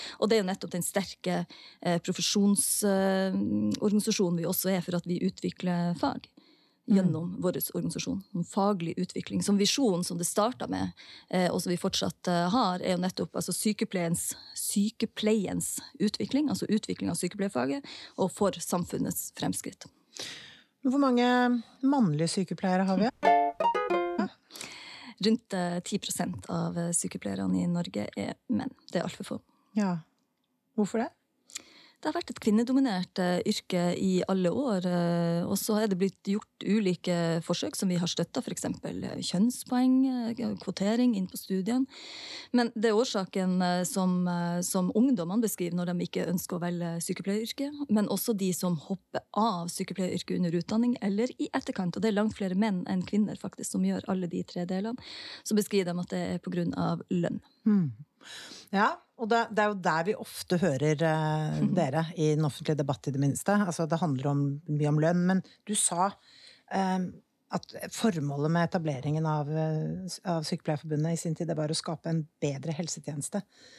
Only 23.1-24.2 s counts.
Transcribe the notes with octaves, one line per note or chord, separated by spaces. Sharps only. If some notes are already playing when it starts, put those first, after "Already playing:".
D4 A4 F5
D#5 A#5
G#4 B4
F4 C5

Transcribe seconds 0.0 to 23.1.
Og det er jo nettopp den sterke eh, profesjonsorganisasjonen vi også er for at vi utvikler fag. Gjennom mm. vår organisasjon. Om faglig utvikling. Som visjonen som det starta med, eh, og som vi fortsatt eh, har, er jo nettopp altså sykepleiens, sykepleiens utvikling. Altså utvikling av sykepleierfaget, og for samfunnets fremskritt. Hvor mange mannlige sykepleiere har vi?